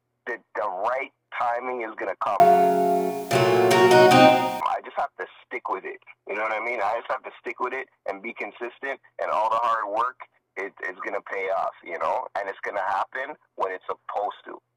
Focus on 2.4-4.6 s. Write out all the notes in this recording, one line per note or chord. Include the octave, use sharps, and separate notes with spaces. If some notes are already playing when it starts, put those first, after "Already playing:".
Already playing: C#3 F#3 A3 F5
A#2 F#3 A3
F#4 A#4
D#4 F#4
C4 D#4